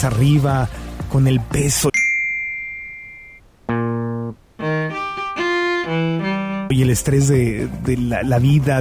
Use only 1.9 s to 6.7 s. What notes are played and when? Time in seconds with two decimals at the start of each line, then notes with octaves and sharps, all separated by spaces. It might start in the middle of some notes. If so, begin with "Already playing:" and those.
1.94 C7 D7
3.69 A#2
4.60 D#3
4.93 G4
5.36 F4
5.88 E3
6.24 G3